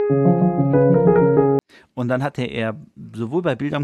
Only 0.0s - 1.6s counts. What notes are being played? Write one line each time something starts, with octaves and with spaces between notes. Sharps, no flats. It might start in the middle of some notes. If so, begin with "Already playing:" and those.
Already playing: G#4
C#3
F3
F3
C#3
C#3 B4
F3
A#4
F3 G#4
A#4
C#3
C#3 G#4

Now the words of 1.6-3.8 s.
Und dann hatte er sowohl bei Bildern